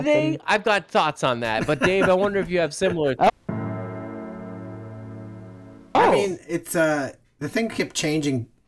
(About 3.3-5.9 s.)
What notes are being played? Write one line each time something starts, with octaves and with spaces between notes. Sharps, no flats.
F#2 A2